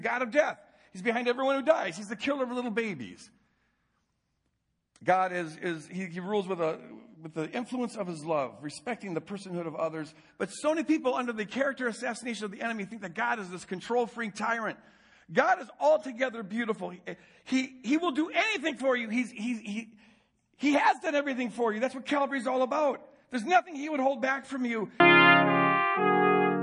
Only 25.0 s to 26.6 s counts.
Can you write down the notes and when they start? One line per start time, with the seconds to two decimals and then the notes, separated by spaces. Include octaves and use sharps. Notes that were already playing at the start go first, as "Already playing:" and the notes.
Already playing: C#3 F3 G#3 D#4 F4
25.43 F4 G4
25.95 D3 F#3 A#3 F#4 G#4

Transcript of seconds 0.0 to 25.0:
God of death. He's behind everyone who dies. He's the killer of little babies. God is, is he, he rules with a, with the influence of his love, respecting the personhood of others. But so many people under the character assassination of the enemy think that God is this control freak tyrant. God is altogether beautiful. He, he, he will do anything for you. He's, he's, he, he has done everything for you. That's what Calvary is all about. There's nothing he would hold back from you.